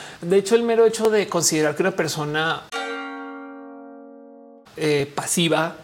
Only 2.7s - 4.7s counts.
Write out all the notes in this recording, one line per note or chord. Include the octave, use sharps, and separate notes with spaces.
A#3 C#4 G5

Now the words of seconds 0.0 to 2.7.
de hecho, el mero hecho de considerar que una persona